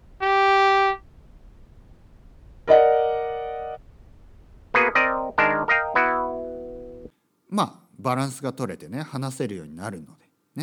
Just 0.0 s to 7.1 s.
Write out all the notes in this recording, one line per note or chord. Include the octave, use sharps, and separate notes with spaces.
G4
A#4 D5 D#5 F#5
A#3 B3 F#4 G#4 B4
C4 A#4 D5 D#5
D#3 G#3 D4 A#4 A5
A#4 D#5 F5 G5
B3 E4 F#4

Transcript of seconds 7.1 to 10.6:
まあバランスが取れてね話せるようになるので。